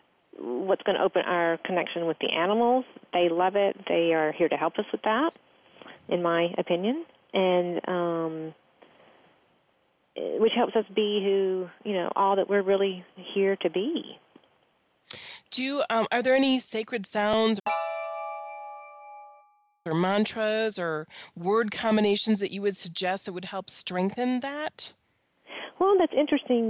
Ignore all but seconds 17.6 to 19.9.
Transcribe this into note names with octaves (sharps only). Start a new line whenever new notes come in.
D5 E5 G#5 D6 D7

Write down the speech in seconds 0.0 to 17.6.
what's going to open our connection with the animals. They love it. They are here to help us with that, in my opinion. And um, which helps us be who you know all that we're really here to be. Do you, um, are there any sacred sounds